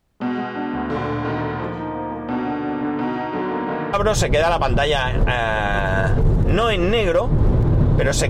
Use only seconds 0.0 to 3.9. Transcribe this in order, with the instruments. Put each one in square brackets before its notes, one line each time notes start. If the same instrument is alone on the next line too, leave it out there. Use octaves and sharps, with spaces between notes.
[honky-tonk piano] B2 [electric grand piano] G#3
[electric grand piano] G#3
D4
D2
[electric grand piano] A#2 [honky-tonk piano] D3
[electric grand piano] A#2
[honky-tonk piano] D#3 [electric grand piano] D#4
[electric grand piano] A#2
[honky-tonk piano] F3 [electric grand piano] A#3
[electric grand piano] D#4
A#3
A#3
[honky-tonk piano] B2 [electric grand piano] D4
[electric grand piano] D3
D4
D3
[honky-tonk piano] B2 [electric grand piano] D#4
[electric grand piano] D#4
[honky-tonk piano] D3 [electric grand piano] F#3
[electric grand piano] A#3
[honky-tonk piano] D#3 [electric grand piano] A#3